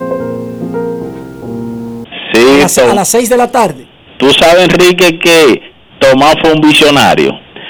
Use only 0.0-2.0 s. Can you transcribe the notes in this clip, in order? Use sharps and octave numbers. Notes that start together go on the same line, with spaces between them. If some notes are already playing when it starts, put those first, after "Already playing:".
Already playing: A#2 F3 G#3 C4 F4 C5
C5
A#2 A#4
F3 G#3 C4 F4
A#4
C2
A#2 G3 A#3